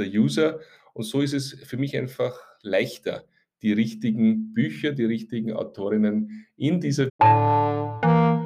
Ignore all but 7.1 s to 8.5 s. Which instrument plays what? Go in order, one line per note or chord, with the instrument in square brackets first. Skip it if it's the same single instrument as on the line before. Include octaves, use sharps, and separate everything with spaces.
[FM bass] A2 [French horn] D3 [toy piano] A5
[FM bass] E3 [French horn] A#3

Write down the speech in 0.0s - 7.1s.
User und so ist es für mich einfach leichter, die richtigen Bücher, die richtigen Autorinnen in dieser